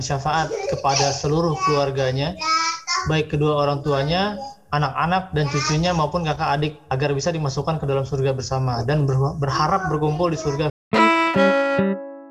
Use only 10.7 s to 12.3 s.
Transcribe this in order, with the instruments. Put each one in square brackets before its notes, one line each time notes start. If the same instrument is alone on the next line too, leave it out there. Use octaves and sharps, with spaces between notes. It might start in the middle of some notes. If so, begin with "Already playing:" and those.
[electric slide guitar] A3 [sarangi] E4
[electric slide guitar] G3 [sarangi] C#4
[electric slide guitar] G3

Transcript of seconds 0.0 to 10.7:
syafaat kepada seluruh keluarganya, baik kedua orang tuanya, anak-anak dan cucunya maupun kakak adik agar bisa dimasukkan ke dalam surga bersama dan berharap berkumpul di surga